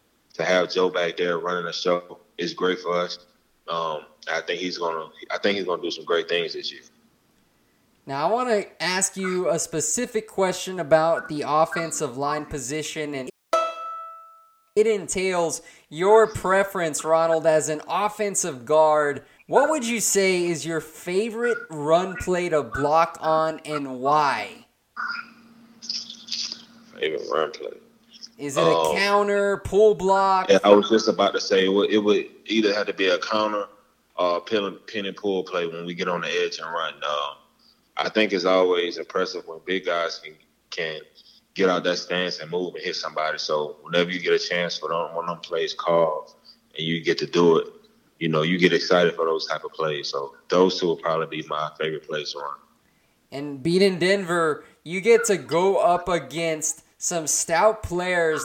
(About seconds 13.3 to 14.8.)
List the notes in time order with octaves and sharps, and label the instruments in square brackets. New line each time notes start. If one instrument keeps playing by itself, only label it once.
[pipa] E5